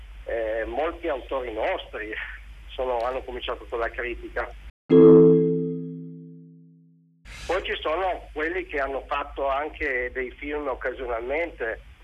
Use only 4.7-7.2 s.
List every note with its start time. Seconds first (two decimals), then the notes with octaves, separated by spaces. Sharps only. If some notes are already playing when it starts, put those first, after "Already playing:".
4.90 E3 C4 E4 F#4 A4